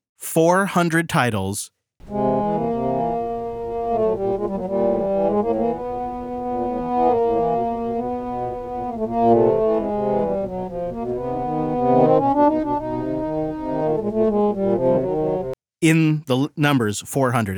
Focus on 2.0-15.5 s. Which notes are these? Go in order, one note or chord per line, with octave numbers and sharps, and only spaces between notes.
C3 G#3
E3
E3
C3 A#3
C3
E3
A#2
A#2
A#2
A#2
A#2
A#2
A#2 A3
A#2 F#3
G3
A#2
A#2 G#3
A#2 G3
F#3
A#2 G3
A2
E3
E3
A2 G#3
A2 A#3
E3 A#3
A#2 B3
A#2
A#2
A#2
A#2
A#2
A2
E3
E3
A2 A#3
A2
E3
B2
B2
B2
B2 B3
B2
B2
A#2
A#2
A#2
A#2 A#3
A3
A#2 A#3
A#2
C3 A3
E3
E3
C3 G#3
C3
E3
B2 G3
B2 F3
F#3
B2
B2 F3
B2
A#3
B2
A#3
C3 B3
D#3
D#3
C3
C3
D#3
B2 C4
B2 C#4
B2 D4
B2 D#4
B2 D4
B2 D#4
C3
D#3
D#3
C3
C3
D#3
A#2 A#3
A3
A#2 G#3
A#2 A3
A#2 G#3
A#2
G3
A#2
C3 F3
D#3 G3
F#3
D#3
C3 F#3
C3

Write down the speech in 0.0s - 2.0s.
400 titles